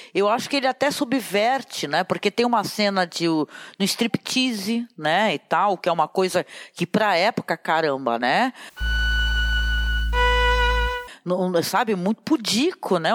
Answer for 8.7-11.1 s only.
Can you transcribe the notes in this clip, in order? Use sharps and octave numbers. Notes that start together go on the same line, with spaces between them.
A1 F#6
B4